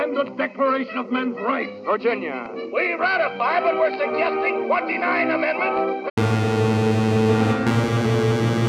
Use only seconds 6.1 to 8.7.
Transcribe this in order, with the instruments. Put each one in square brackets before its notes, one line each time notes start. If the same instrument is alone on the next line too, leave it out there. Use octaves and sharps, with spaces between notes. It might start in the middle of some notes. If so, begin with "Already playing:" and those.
[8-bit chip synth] A2 [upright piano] A#3
[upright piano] A3
A3
A3
A3
A#3
C4
A#3
[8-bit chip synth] A#2
[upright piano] A3
F3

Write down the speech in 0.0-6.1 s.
and a Declaration of Men's Rights. Virginia. We ratify, but we're suggesting 49 amendments